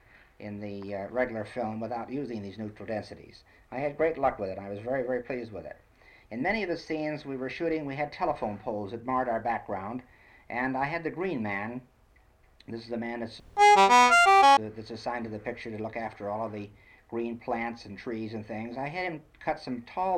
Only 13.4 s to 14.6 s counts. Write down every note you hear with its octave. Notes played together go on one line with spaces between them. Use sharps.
G#4
G3
B3
F5
G4
C#4